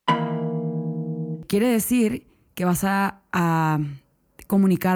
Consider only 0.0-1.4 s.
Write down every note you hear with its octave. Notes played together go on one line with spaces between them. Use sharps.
D#3 E3 A#3 B5